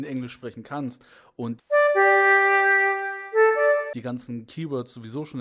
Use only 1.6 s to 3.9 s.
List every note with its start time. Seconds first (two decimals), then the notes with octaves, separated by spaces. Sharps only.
1.71 D5
1.95 G4
3.33 A4
3.56 D5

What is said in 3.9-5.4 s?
die ganzen Keywords sowieso schon